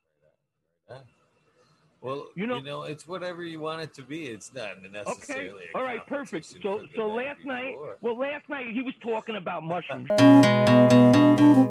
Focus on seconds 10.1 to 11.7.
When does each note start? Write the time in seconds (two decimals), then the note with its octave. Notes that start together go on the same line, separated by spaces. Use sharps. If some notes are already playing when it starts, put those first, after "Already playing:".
Already playing: G#3
10.18 B2 C#4
10.43 G#3
10.66 B2 B3
10.89 B2 B3
11.13 B2 D4
11.38 B2 D4
11.55 C4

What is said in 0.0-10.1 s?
Well, you know, you know, it's whatever you want it to be. It's not necessarily. Okay. All right. Perfect. So, so last night, well, last night he was talking about mushrooms.